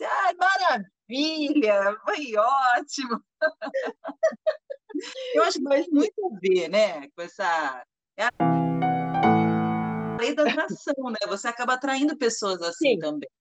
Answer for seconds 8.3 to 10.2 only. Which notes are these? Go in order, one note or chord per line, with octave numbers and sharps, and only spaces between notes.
C3 E3 F5
F#5
G5
A2 E3 F#5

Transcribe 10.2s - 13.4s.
lei da atração, né? Você acaba atraindo pessoas assim sim, também.